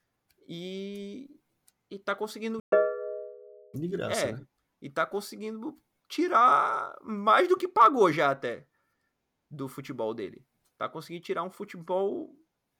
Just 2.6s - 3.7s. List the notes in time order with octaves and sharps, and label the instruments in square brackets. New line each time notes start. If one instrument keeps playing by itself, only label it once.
[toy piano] G#4 B4 D#5